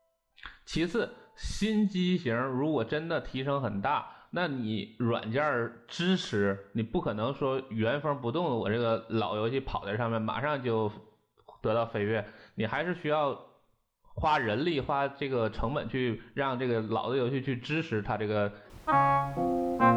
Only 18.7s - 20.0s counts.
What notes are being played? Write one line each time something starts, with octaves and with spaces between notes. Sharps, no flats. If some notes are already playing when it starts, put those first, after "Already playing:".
D#4
C#3 C#4
F3 C4
A#2 C4